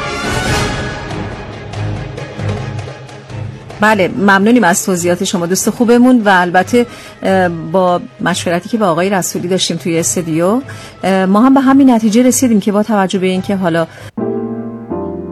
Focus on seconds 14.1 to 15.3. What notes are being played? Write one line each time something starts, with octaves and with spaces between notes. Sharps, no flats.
A#2 A3 E4 G4
F2 E3 G3 D4 F4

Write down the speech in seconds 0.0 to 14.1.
بله ممنونیم از توضیحات شما دوست خوبمون. و البته با مشورتی که با آقای رسولی داشتیم توی استودیو ما هم به همین نتیجه رسیدیم که با توجه به اینکه حالا